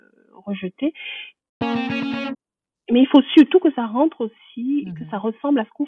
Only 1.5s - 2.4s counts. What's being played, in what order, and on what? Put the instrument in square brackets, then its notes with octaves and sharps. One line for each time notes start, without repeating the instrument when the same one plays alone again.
[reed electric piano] A#3 [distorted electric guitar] C#4
[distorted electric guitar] C4
C#4
C#4
C#4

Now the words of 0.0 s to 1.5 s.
rejeté.